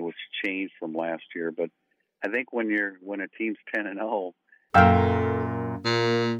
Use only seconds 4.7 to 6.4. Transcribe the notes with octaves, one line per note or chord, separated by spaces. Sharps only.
F#2 A#2 A4 F5 G5 E6
A#2 A#3